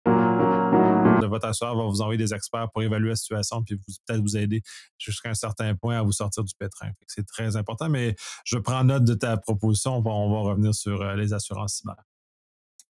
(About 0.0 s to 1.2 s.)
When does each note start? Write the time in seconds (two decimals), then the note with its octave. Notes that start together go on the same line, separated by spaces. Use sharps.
0.06 A#2 F#3 A#3
0.39 F#3 A#3 C#4
0.72 A2 F#3 A#3 D#4 F#4
1.05 A#2 F#3 A3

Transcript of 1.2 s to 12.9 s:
Votre assureur va vous envoyer des experts pour évaluer la situation, puis peut-être vous aider jusqu'à un certain point à vous sortir du pétrin. C'est très important, mais je prends note de ta proposition. On va, revenir sur euh, les assurances cyber.